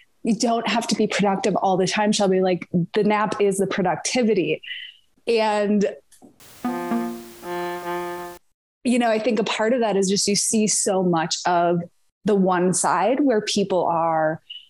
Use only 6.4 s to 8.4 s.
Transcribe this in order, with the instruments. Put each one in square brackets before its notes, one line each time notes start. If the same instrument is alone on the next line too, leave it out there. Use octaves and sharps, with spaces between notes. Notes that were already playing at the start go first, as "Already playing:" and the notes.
[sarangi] F3 [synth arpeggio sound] B3
[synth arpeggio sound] A#3
[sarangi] F3
F3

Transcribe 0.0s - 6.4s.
you don't have to be productive all the time, Shelby. Like, the nap is the productivity. And,